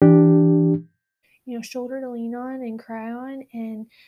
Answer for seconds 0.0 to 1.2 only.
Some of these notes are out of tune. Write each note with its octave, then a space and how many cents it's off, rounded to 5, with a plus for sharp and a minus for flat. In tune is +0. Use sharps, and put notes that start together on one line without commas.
E3 +0 D4 +0 G4 +0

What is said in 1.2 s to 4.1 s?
you know shoulder to lean on and cry on and